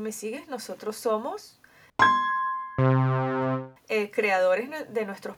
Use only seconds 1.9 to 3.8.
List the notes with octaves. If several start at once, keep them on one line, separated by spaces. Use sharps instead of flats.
C6 G#6
C3